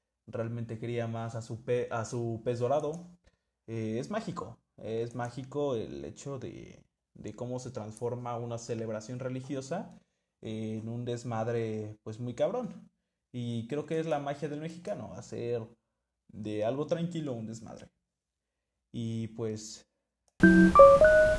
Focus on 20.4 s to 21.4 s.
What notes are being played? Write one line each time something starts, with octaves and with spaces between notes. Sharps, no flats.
F#3 E4 G6
C#5 D6
D#5 F#6